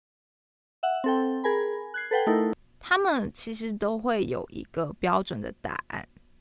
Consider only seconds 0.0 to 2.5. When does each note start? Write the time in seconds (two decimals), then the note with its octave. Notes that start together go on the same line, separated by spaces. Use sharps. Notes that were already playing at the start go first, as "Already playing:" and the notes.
0.83 E5 F#5
1.04 C4 A4 G5
1.44 G#4 A#4 G#5 B5
1.94 F#6 G#6 C7
2.11 A4 B4 F#5 G5
2.27 A3 D#4 E4 A4 A#4